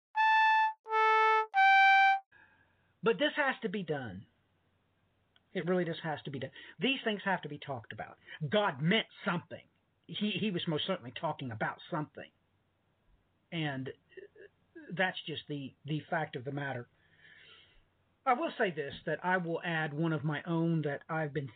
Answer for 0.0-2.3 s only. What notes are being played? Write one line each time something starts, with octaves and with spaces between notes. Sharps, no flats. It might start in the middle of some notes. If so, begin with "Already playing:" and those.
A5
A4
G5